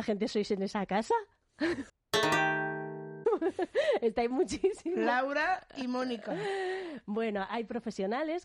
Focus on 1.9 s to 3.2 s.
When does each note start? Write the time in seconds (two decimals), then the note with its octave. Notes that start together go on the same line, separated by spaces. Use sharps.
2.14 A3
2.23 D#3
2.32 G4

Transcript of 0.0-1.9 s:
gente sois en esa casa?